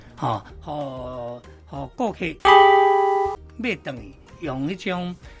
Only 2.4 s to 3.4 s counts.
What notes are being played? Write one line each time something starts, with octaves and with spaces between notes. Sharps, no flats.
G4 G#4 B5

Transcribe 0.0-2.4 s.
吼、哦，互互顾客